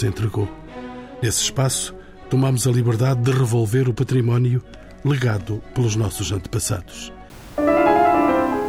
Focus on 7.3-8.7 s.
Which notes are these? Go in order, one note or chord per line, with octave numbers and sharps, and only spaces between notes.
D4 D5
E4 E5
F4 F5
G#4 G#5
F4 F5
E4 E5
D4 D5
C4 C5
G#4